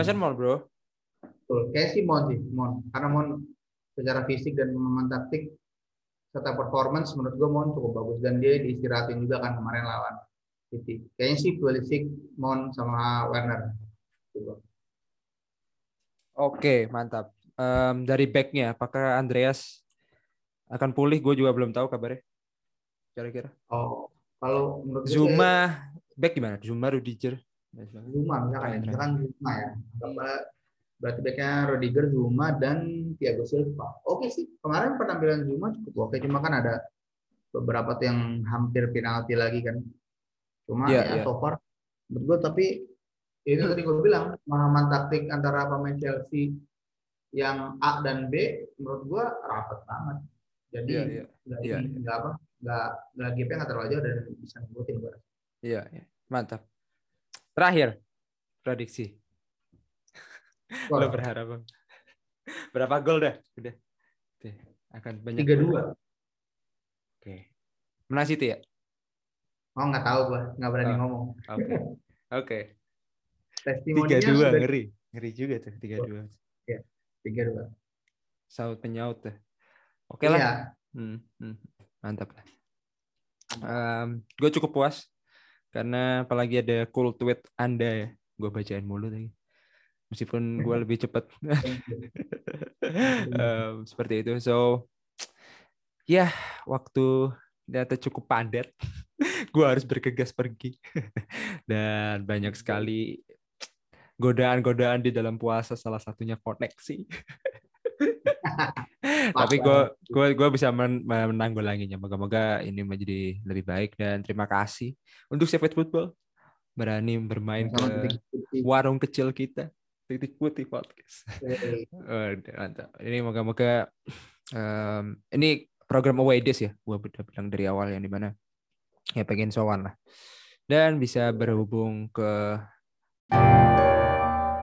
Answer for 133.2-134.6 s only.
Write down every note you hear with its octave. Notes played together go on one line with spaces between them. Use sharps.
D#2 A2 C3 F3 D5 G5
C#5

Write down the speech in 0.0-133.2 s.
pasien Mon bro. Betul. Kayak sih Mon sih, Mon. Karena Mon secara fisik dan pemahaman taktik serta performance menurut gue Mon cukup bagus dan dia diistirahatin juga kan kemarin lawan City. Kayaknya sih Pulisic, Mon sama Werner. Gitu. Oke, mantap. Em, dari backnya, apakah Andreas akan pulih? Gue juga belum tahu kabarnya. Kira-kira. Oh, kalau menurut Zuma, back gimana? Zuma, Rudiger. Zuma misalkan, ya, misalkan Zuma ya. Berarti backnya Rudiger, Zuma dan Thiago Silva. Oke sih, kemarin penampilan Zuma cukup oke, cuma kan ada beberapa tuh yang hampir penalti lagi kan. Cuma Iya, ya iya. so far menurut gue tapi itu tadi gue bilang pemahaman taktik antara pemain Chelsea yang A dan B menurut gue rapat banget. Jadi Iya, iya. nggak Iya, ini, iya. nggak apa nggak nggak GP nggak terlalu jauh dan bisa ngikutin gue. Iya, iya. Mantap. Terakhir, prediksi. Lo berharap Bang? berapa gol dah? Udah. Oke. Akan banyak. tiga dua. Oke. Menang City ya? Oh nggak tahu gue nggak berani Oh. ngomong. Oke. Oke. Tiga Testimoninya dua sudah ngeri. Ngeri juga tuh tiga dua. tiga dua. Saut penyaut tuh. Oke lah. Iya. Hmm, hmm. Mantap lah. gue cukup puas karena apalagi ada cool tweet Anda ya. Gue bacain mulu tadi. Meskipun gue lebih cepat Em, seperti itu. So ya waktu ternyata cukup padat. gue harus bergegas pergi dan banyak sekali godaan-godaan di dalam puasa salah satunya koneksi. Tapi gue gue gue bisa men menanggulanginya. Moga-moga ini menjadi lebih baik dan terima kasih untuk It Football berani bermain ke warung kecil kita titik putih podcast. Mantap. Ini moga-moga em, ini program away days ya. Gua udah bilang dari awal yang di mana ya pengen sowan lah. Dan bisa berhubung ke